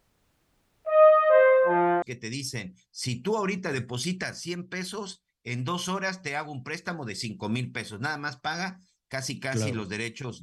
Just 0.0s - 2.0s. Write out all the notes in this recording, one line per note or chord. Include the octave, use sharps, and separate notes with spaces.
D#5
C5
F3